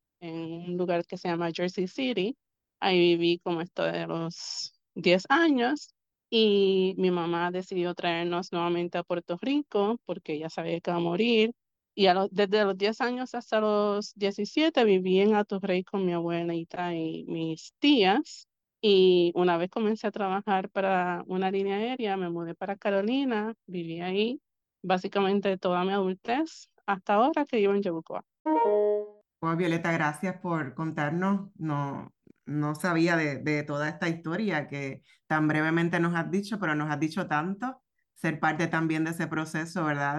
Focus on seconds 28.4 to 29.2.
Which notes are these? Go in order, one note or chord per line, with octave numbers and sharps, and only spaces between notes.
D#4
A#4
G#3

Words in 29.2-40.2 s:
Pues Violeta, gracias por contarnos. No, no sabía de, de, toda esta historia que tan brevemente nos has dicho, pero nos has dicho tanto. Ser parte también de ese proceso, ¿verdad?